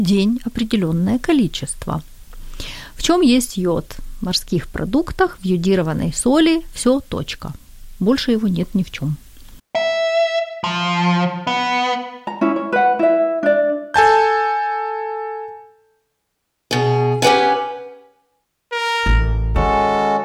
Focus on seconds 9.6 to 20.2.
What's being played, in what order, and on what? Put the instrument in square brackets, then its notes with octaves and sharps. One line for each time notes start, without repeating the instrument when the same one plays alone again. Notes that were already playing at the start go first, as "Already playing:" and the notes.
[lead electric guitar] E5
F3
B3
[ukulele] A#5
C#4 E4
C#5
B4 F#5
E4 E5
D4 D5
[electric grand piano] A4 G#5 A5 G6
[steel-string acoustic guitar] B2 G#4
C#4 G4 B4 F#5 G#5
[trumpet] A#4
[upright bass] A1
[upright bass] D#3 [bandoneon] G#3 C#4 F#4 [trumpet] A4